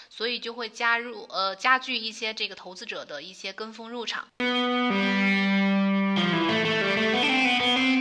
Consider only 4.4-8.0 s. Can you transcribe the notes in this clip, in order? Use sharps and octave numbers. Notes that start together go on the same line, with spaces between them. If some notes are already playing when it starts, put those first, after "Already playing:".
Already playing: B3
G3
F3
E3
A3
A3
G3
A3
B3
D4
C4
B3
B3
C4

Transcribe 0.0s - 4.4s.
所以就会加入呃加剧一些这个投资者的一些跟风入场。